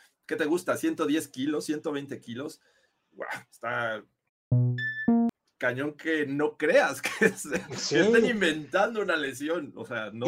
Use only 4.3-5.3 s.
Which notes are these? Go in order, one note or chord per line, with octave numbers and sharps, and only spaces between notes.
B2
A6
A#3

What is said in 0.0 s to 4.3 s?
¿qué te gusta? 110 kilos, 120 kilos. Wow, está